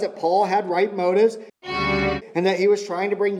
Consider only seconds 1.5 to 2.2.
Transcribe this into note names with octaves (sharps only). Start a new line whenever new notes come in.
D2 C#3 G3 F#4